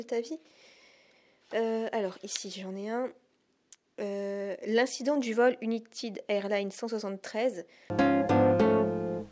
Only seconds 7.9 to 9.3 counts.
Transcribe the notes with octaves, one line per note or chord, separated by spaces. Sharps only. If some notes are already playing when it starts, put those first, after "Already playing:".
Already playing: G#2 F3
C#4 F4
G#2 F3 B3 D4
A3 C#4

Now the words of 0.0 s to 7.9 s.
ta vie. Euh, alors, ici, j'en ai un. L'incident du vol United Airlines 173